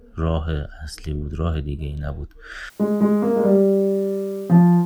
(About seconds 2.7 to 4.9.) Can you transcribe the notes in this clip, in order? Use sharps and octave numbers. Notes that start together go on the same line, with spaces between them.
G#3
G#3
A#3
G#3
G3
F3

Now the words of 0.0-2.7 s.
راه اصلی بود راه دیگه ای نبود.